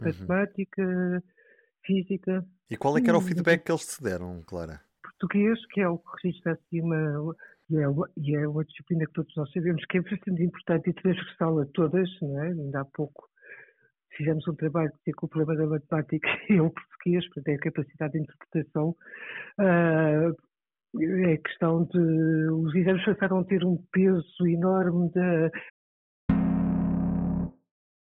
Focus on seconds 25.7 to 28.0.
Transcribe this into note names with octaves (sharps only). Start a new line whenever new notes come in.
D1 F3 G#3 C4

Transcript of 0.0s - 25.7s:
matemática, física. E qual é que era o feedback que eles te deram, Clara? Português, que é o que registra acima, e é, e é uma disciplina que todos nós sabemos que é bastante importante e transversal a todas, não é? Ainda há pouco fizemos um trabalho que com o problema da matemática e o português, portanto é a capacidade de interpretação, uh, é questão de os exames passaram a ter um peso enorme de